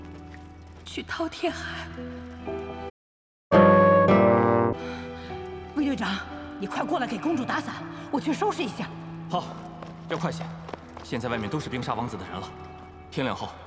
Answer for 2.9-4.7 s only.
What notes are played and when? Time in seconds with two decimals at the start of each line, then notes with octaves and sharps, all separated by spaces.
3.52 G2 F3 D#4 C#5
4.08 A#2 G3 C4 E5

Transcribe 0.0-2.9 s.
去饕餮海。